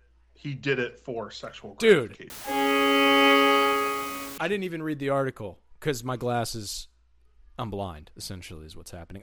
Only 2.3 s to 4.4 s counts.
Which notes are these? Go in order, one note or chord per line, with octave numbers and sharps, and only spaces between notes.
C#4 G#4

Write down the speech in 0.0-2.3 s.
He did it for sexual Dude.